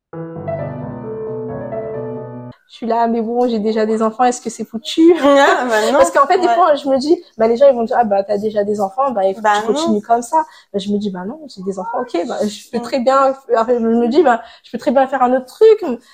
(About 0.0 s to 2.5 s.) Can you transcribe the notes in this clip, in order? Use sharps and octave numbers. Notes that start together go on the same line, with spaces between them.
E3
G1
E5
B2 D5
C#2
A3
B2
C#2 C#5
D5
A3 E5
D5
B2 D5
B2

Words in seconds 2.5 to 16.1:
Je suis là, mais bon, j'ai déjà des enfants. Est-ce que c'est foutu? Bah Parce qu'en fait, des fois, je me dis, bah, les gens ils vont dire, ah bah t'as déjà des enfants, bah il faut que tu continues comme ça. Bah, je me dis, bah non, j'ai des enfants, ok, bah je peux très bien. je me dis, bah je peux très bien faire un autre truc.